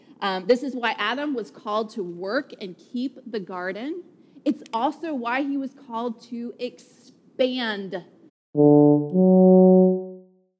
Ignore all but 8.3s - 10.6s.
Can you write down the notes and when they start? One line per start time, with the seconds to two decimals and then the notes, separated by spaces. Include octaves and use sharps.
8.56 D3
9.14 F#3